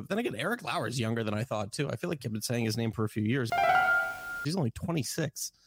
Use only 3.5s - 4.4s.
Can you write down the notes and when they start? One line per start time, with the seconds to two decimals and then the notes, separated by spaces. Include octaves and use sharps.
3.52 F5
3.58 G5
3.63 E5
3.69 F#5
3.75 F6